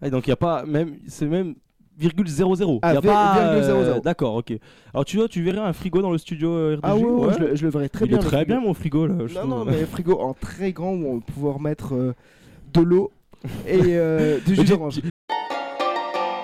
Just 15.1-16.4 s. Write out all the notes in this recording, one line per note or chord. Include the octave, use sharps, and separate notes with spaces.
A4 F#5 A#5
C#4 D4 C#5 F5
F4 G4 C5 D5
A#5
F3 G3 B3 D5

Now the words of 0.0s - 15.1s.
Ah, donc il y a pas même c'est même virgule 00. Ah, y a vi- pas virgule euh, 00. D'accord, OK. Alors tu vois, tu verrais un frigo dans le studio euh, RDG Ah ouais, ouais, je, le, je le verrais très Il bien. est très frigo. bien mon frigo là, je Non, trouve. non, mais frigo en très grand où on va pouvoir mettre euh, de l'eau et euh, du jus Dites- d'orange.